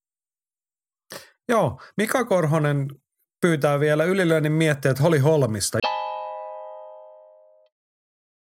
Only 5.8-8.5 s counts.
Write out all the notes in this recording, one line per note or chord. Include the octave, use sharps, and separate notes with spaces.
C5 D#5 G#5 A5 B5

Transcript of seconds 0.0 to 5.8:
Joo, Mika Korhonen pyytää vielä ylilyönnin miettiä, että Holi Holmista.